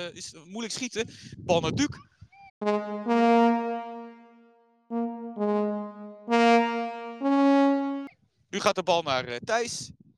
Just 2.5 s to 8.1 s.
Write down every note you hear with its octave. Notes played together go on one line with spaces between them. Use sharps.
G#3
A#3
A#3
G#3
A#3
C#4